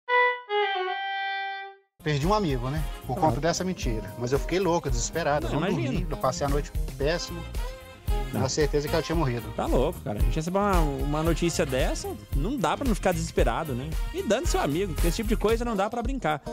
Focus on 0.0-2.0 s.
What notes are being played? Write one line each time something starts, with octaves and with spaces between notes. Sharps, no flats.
B4
G#4
G4
F#4
G4